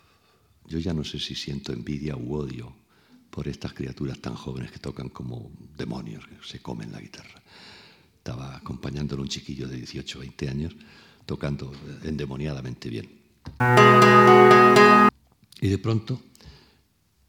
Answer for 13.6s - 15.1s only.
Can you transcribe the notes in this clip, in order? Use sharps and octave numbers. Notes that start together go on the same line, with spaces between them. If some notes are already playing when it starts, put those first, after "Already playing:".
Already playing: B2
G#3
G#3
F#4
G#3
G#3